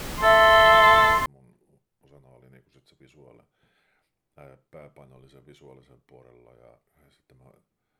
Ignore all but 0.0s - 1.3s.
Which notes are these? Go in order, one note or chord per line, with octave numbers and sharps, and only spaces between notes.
A4 E5 C6